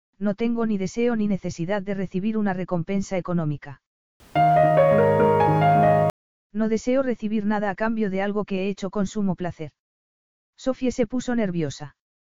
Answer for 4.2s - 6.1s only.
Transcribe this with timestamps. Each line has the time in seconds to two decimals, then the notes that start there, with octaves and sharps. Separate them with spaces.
4.35 D#3 F5
4.56 D#5
4.63 D#3
4.77 C#5
4.91 G#2
4.98 A#4
5.19 G#2 A#4
5.40 G#5
5.47 D#3
5.61 F5
5.75 G#2
5.83 D#5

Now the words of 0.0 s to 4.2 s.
no tengo ni deseo ni necesidad de recibir una recompensa económica.